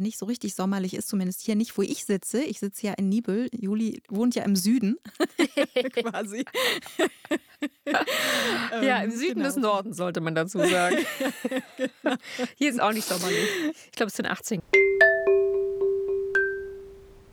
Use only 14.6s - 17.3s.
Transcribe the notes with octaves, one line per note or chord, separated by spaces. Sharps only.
G4 C7
E5 A6
G4
G4
G4
G4
G4 G6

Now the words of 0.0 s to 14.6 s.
nicht so richtig sommerlich ist, zumindest hier nicht, wo ich sitze. Ich sitze ja in Nibel. Juli wohnt ja im Süden. quasi. ja, im Süden genau. des Nordens sollte man dazu sagen. Hier ist auch nicht sommerlich. Ich glaube, es sind 18